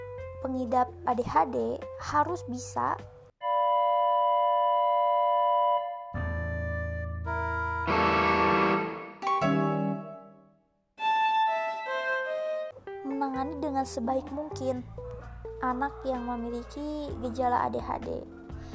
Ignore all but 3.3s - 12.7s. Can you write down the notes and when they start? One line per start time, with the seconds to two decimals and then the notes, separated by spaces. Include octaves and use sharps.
3.42 D5 F5 B5
6.14 E2 A2 D5
7.26 E4 A#4
7.88 E3 G3 A#3 A4 C#6
9.22 G4 C#6
9.41 D#3 G3 C#4 C#5 E5
11.00 A5
11.48 E5
11.87 C5
12.26 D#5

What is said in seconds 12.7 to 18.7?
menangani dengan sebaik mungkin anak yang memiliki gejala ADHD